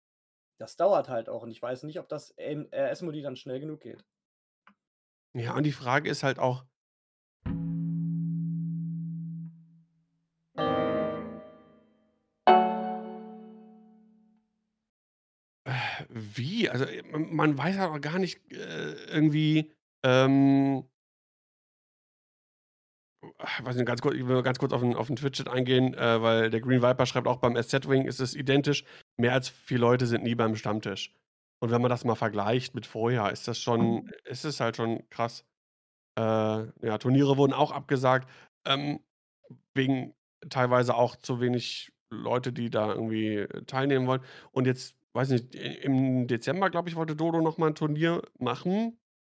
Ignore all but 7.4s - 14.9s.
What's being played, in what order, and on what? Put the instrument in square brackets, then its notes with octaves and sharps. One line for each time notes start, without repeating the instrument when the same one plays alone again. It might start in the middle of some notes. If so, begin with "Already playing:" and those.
[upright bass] E3 C#4
[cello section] E2 A2 [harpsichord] D#3 [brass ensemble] C4 D#5 [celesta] D5 D6 G7
[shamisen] F#3 A3 F#4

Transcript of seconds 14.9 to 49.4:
äh, wie? Also, äh, man weiß ja auch gar nicht, äh, irgendwie, ähm weiß nicht, ganz kurz ich will ganz kurz auf 'n auf 'n Twitch-Chat eingehen, äh, weil der Green Viper schreibt auch: „Beim SZ-Wing ist es identisch. Mehr als 4 Leute sind nie beim Stammtisch.“ Und wenn man das mal vergleicht mit vorher, ist das schon ist es halt schon krass. Äh, ja, Turniere wurden auch abgesagt, ähm, wegen teilweise auch zu wenig Leute, die da irgendwie teilnehmen wollen. Und jetzt, weiß nicht, im Dezember, glaube ich, wollte Dodo noch mal 'n Turnier machen.